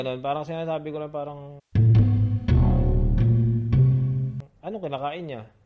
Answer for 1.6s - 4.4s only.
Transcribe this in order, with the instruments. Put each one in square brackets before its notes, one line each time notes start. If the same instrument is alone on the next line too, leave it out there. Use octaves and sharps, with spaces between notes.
[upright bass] A2
G#2 B3
D1 B2
A#2 A3
C3 G#3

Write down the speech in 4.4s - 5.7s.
ano kinakain niya.